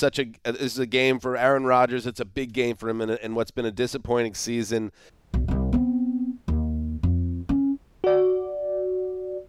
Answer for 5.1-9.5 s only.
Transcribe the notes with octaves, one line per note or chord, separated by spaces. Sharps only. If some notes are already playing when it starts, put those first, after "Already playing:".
B1
C2 C3
B3 C4
D#2
F2
C#4
F#4 D5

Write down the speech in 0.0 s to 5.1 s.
such a uh, this is a game for Aaron Rodgers it's a big game for him in, in what's been a disappointing season